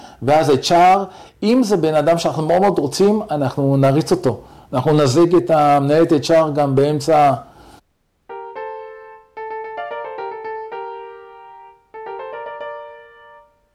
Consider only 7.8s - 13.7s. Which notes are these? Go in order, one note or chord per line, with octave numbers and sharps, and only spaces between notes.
G4 A#4
A4 C5
A4
A4
A4
D5 F5
A#4 D5
A4 C5
G4 A#4
A4
A4
G4 A#4
A4
G4 A#4
A4 C5
A#4 D5
A#4 D5
A#4 D5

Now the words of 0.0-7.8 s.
ואז HR. אם זה בן אדם שאנחנו מאוד מאוד רוצים, אנחנו נריץ אותו. אנחנו נזיג את המנהלת HR גם באמצע,